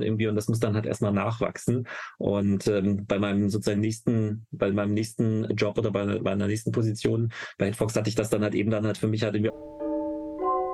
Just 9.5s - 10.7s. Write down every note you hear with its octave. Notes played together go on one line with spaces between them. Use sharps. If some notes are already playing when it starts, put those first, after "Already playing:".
Already playing: D#4 A4 D5 A5
D#4 A4 D5 A5
F#4 C5 F#5 C6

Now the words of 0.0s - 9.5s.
irgendwie und das muss dann halt erstmal nachwachsen. Und ähm, bei meinem sozusagen nächsten, bei meinem nächsten Job oder bei, bei einer nächsten Position bei Hitfox hatte ich das dann halt eben dann halt für mich halt irgendwie